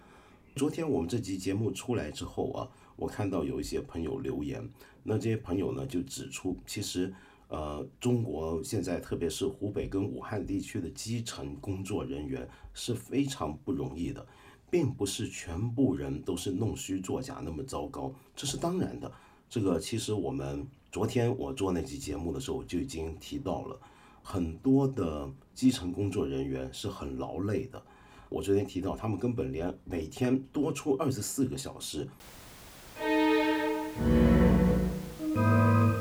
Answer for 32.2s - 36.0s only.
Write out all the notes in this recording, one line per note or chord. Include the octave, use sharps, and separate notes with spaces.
D#4 A4
A#1 D#2 D3 F#3 A3 B4
D#4
E2 G#2 A#3 E4 C5 D#6